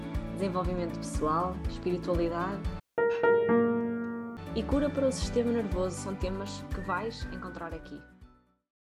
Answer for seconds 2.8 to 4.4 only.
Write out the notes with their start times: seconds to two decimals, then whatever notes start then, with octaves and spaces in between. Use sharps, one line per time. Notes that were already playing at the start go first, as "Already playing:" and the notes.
2.98 A#4
3.23 A#4
3.49 A#3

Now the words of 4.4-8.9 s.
e cura para o sistema nervoso são temas que vais encontrar aqui.